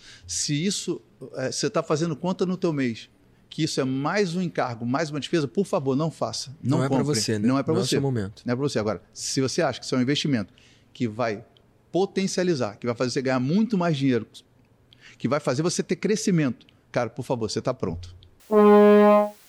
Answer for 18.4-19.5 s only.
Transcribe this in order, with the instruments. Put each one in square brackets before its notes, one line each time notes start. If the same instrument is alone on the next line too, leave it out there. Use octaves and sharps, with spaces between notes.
[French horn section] G#3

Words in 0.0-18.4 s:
Se isso, é, você está fazendo conta no teu mês, que isso é mais um encargo, mais uma despesa, por favor, não faça. Não, não é para você, né? Não é para você. É momento. Não é para você. Agora, se você acha que isso é um investimento que vai potencializar, que vai fazer você ganhar muito mais dinheiro, que vai fazer você ter crescimento, cara, por favor, você está pronto.